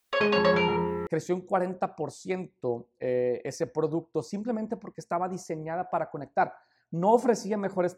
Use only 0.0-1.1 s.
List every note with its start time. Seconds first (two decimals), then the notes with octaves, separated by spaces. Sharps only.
0.13 C#5
0.20 G#3 D#5
0.32 C#5
0.36 F2
0.45 C#5
0.53 F2 A#4
0.68 F2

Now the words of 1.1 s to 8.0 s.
creció un 40% eh, ese producto simplemente porque estaba diseñada para conectar. No ofrecía mejores